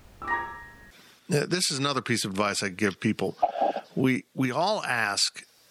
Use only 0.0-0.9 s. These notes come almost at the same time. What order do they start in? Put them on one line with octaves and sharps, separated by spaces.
E6 D6 A#6 A#5 G#6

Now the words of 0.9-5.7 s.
This is another piece of advice I give people. We we all ask,